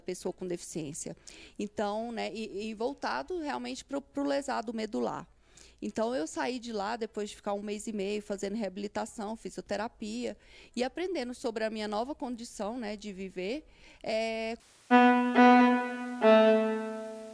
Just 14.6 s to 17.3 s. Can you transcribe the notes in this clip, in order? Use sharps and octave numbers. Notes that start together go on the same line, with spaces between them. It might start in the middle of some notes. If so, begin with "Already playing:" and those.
B3
B3
A3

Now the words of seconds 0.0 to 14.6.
pessoa com deficiência. Então, né, e, e voltado realmente para o lesado medular. Então eu saí de lá depois de ficar um mês e meio fazendo reabilitação, fisioterapia e aprendendo sobre a minha nova condição, né, de viver, é,